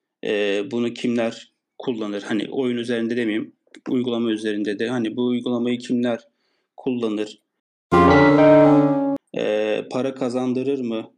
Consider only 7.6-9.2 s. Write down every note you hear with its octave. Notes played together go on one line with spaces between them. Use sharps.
F2 C#3 F4 G4
D3 C#4 A#4 B6
D#4 G5
C#4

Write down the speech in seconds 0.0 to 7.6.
E, bunu kimler kullanır? Hani oyun üzerinde demeyeyim, uygulama üzerinde de hani bu uygulamayı kimler kullanır?